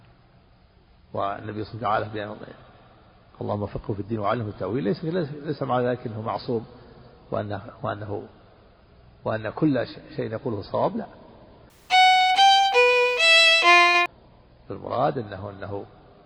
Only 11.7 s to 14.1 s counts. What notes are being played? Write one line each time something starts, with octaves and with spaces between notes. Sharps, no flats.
F#5
G5
B4
E5
F4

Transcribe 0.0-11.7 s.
والنبي صلى الله عليه وسلم بأن اللهم فقه في الدين وعلمه التأويل ليس ليس مع ذلك أنه معصوم وأنه وأنه وأن كل شيء يقوله صواب لا.